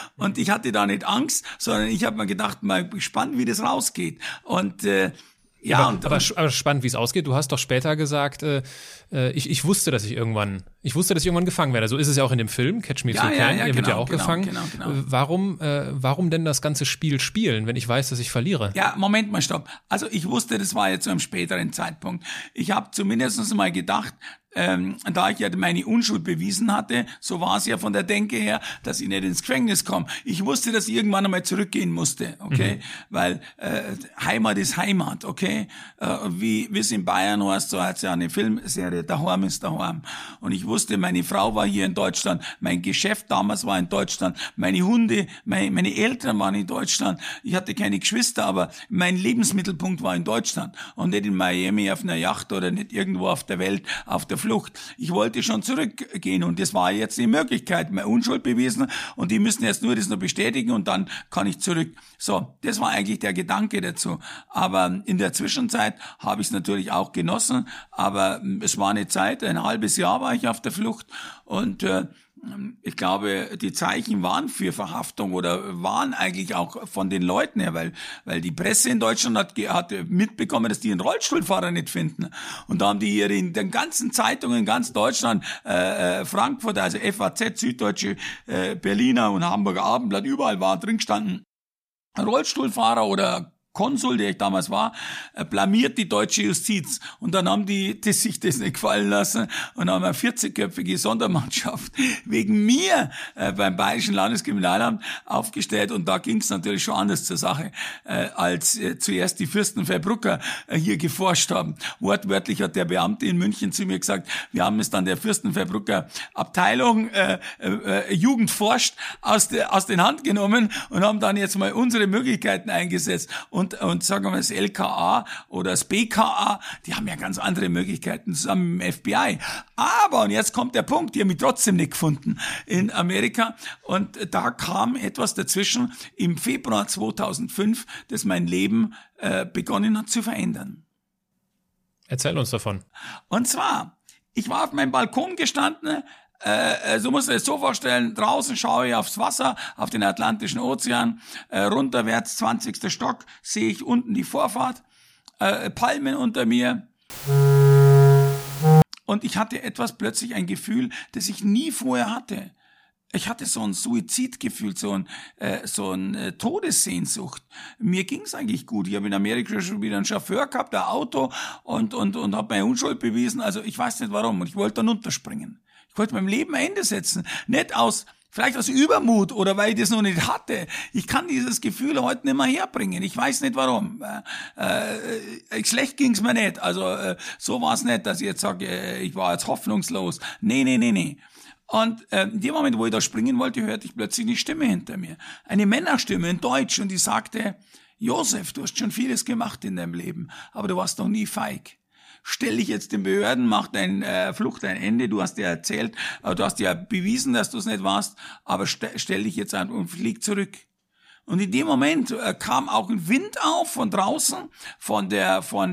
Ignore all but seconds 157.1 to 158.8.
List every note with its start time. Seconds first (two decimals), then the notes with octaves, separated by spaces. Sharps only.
157.24 C#3
158.60 D#3